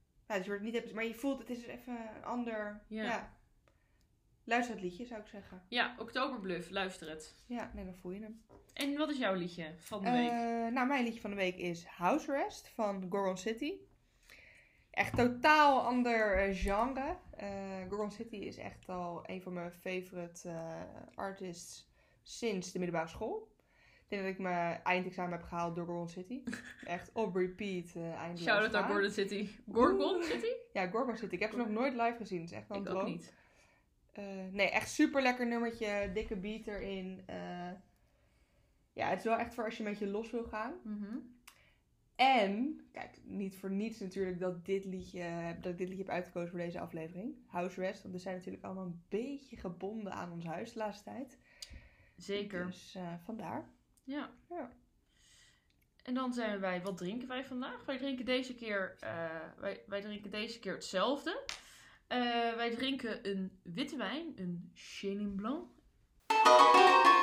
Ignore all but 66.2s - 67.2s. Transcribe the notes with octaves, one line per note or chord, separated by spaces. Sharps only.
A4
F#4 B4 D#5 F5
B4 G#5 C#6
F#4 G4
C5 A#5
F4 C#6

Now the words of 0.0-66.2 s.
ja, dus je wordt niet maar je voelt, het is even een ander, Ja. ja. Luister het liedje, zou ik zeggen. ja, Oktoberbluff, luister het. Ja, nee, dan voel je hem. En wat is jouw liedje van de week? Eh, nou, mijn liedje van de week is House Arrest van Goron City. Echt totaal ander eh, genre. Eh Goron City is echt al een van mijn favorite eh, artists sinds de middelbare school. Ik denk dat ik mijn eindexamen heb gehaald door Goron City. Echt op repeat uh, eindeloos Shout-out naar gaan. Gordon City. Gorgon. City? Ja, Gorgon City. Ik heb ze nog nooit live gezien. Het is echt wel een Ik ook niet. Eh, nee, echt super lekker nummertje. Dikke beat erin. Eh, ja, het is wel echt voor als je met je los wil gaan. Mhm. En, kijk, niet voor niets natuurlijk dat, dit liedje, dat ik dit liedje heb uitgekozen voor deze aflevering. House Rest. Want we zijn natuurlijk allemaal een beetje gebonden aan ons huis de laatste tijd. Zeker. Dus eh, vandaar. Ja. Ja. En dan zijn wij, wat drinken wij vandaag? Wij drinken deze keer, wij, wij drinken deze keer hetzelfde. Eh, wij drinken een witte wijn, een Chenin Blanc.